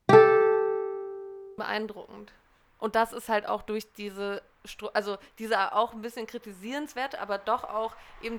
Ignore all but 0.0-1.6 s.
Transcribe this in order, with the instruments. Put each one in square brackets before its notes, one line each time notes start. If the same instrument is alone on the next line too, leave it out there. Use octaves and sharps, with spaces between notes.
[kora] G4 A4